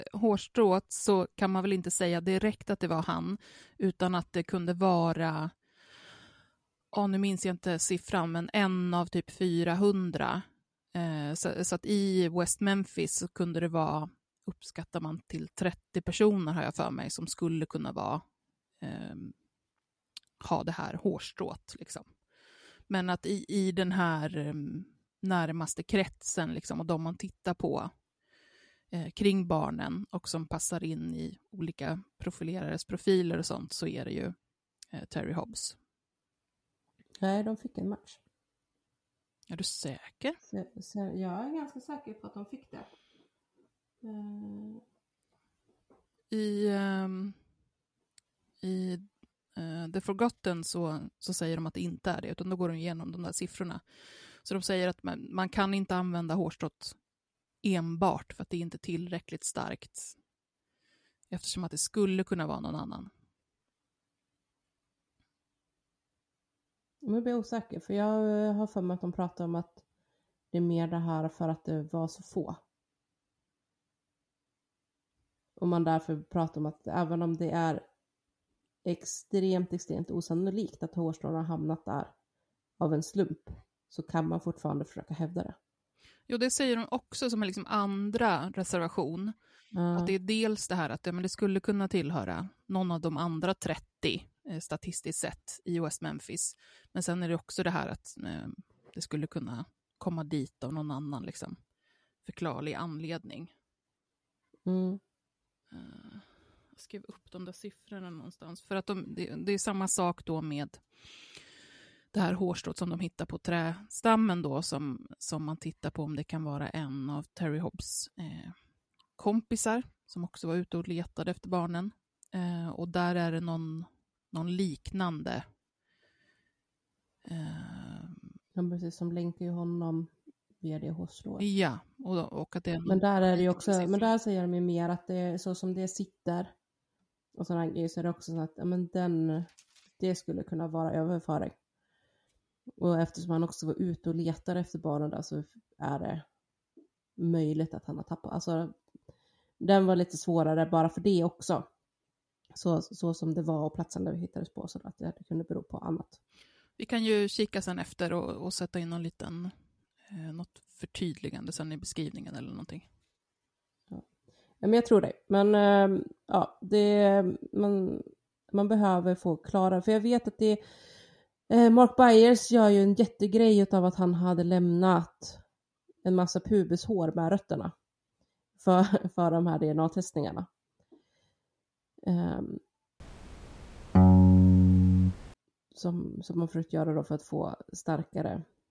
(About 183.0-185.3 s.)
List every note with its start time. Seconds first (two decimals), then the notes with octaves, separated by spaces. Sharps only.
183.95 F#2